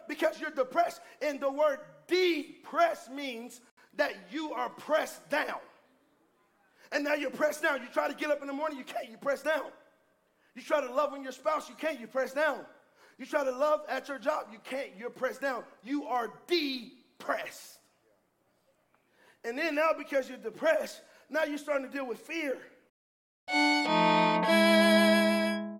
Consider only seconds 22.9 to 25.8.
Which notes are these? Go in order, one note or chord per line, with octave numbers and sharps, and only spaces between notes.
D4 F#5
F3 A3 D#4
G#3 E4 G#6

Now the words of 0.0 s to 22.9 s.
because you're depressed. And the word depressed means that you are pressed down. And now you're pressed down. You try to get up in the morning, you can't, you press down. You try to love on your spouse, you can't, you press down. You try to love at your job, you can't, you're pressed down. You are depressed. And then now, because you're depressed, now you're starting to deal with fear.